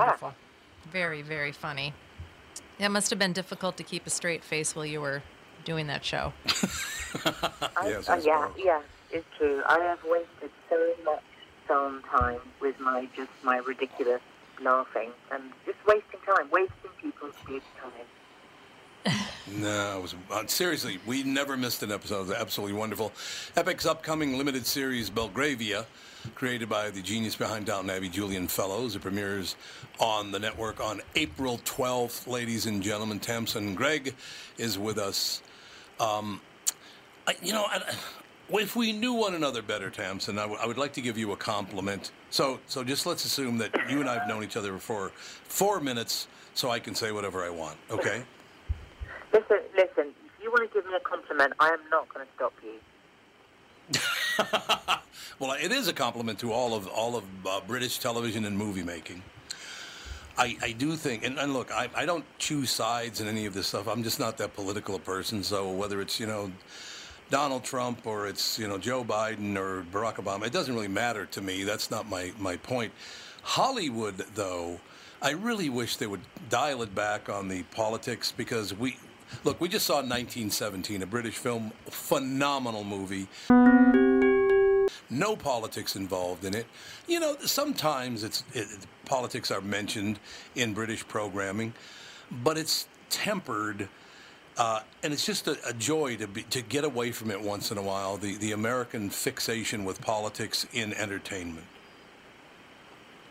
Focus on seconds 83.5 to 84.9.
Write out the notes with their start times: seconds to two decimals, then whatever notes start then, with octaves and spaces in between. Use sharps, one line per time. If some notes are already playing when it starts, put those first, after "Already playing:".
Already playing: B3
83.66 C4
83.94 G4
84.22 G4
84.50 G4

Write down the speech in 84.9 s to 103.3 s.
no politics involved in it. You know, sometimes it's it, politics are mentioned in British programming, but it's tempered. Uh, and it's just a, a joy to be, to get away from it once in a while. The the American fixation with politics in entertainment.